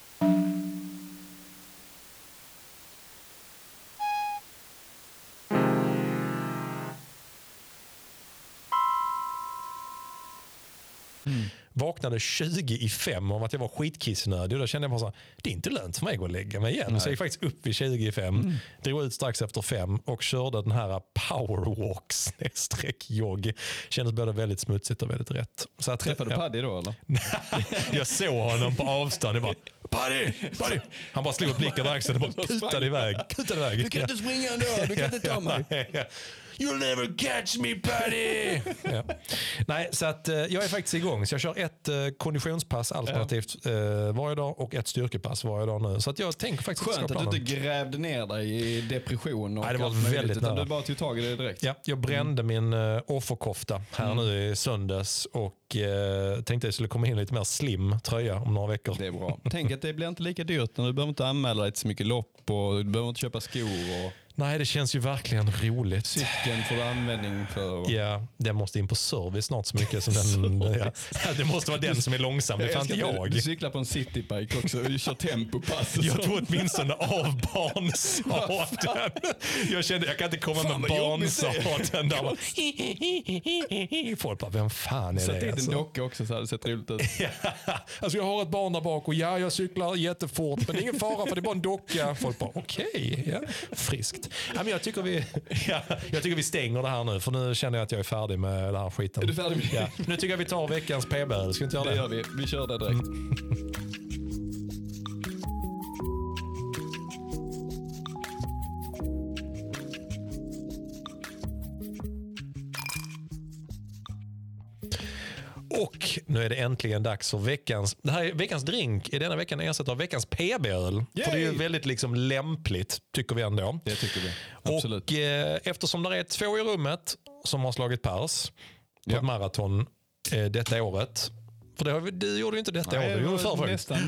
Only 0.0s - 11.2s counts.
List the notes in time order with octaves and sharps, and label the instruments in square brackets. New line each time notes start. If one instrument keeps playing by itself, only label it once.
[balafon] F3 F#3 D4 E5
[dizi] G#5
[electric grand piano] C3 D#3 F3 G#3
[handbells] B5 C6 E6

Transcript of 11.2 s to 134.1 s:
Mm. Vaknade 20 i fem om att jag var skitkissnödig. Då kände jag bara så här, det är inte lönt för mig att gå och lägga mig igen. Så jag gick faktiskt upp vid 20 i fem, Mm. drog ut strax efter fem och körde den här powerwalk snedstreck jogg. Kändes både väldigt smutsigt och väldigt rätt. Så att, Träffade du. Paddy då eller? jag såg honom på avstånd. Jag bara, Paddy, Paddy. Han bara slog upp blicken över axeln och bara kutade iväg. Kutade iväg. Du kan inte springa ändå, du kan inte ta mig. You'll never catch me Paddy! ja. Nej, så att eh, jag är faktiskt igång. Så jag kör ett eh, konditionspass alternativt eh, varje dag och ett styrkepass varje dag nu. Så att jag tänker faktiskt Skönt att du inte grävde ner dig i depression och Nej, det var allt möjligt, väldigt utan nära. du bara tog tag i det direkt. Ja, jag brände min uh, offerkofta här Mm. nu i söndags och tänkte att det skulle komma in lite mer slim tröja om några veckor. Det är bra. Tänk att det blir inte lika dyrt. när Du behöver inte anmäla dig till så mycket lopp och du behöver inte köpa skor. Och Nej, det känns ju verkligen roligt. cykeln får du användning för. Ja, den måste in på service snart så mycket som den... ja. Det måste vara den som är långsam, det är fan inte jag. Du, cyklar på en citybike också och kör tempopass. och Jag tog åtminstone av barnsadeln. Jag kände jag kan inte komma Fan, med barnsadeln. Där Folk bara, vem fan är Sätt det? dit en Alltså? docka också så hade det sett roligt ut. Ja, alltså jag har ett barn där bak och ja, jag cyklar jättefort men det är ingen fara för det är bara en docka. Folk bara okej, ja, friskt. Ja, men jag, tycker vi, ja, jag tycker vi stänger det här nu för nu känner jag att jag är färdig med den här skiten. Är du färdig med det? Ja. Nu tycker jag vi tar veckans PBL, ska vi inte göra Det det? gör vi. Vi kör det direkt. Och nu är det äntligen dags för veckans... Det här är veckans drink är denna veckan ersatt av veckans PB-öl. För det är ju väldigt liksom lämpligt, tycker vi ändå. Det tycker vi. Absolut. Och eh, eftersom det är två i rummet som har slagit pers på Ja. ett maraton eh, detta året. För det har vi, du gjorde ju inte detta Nej, du det gjorde förra nästan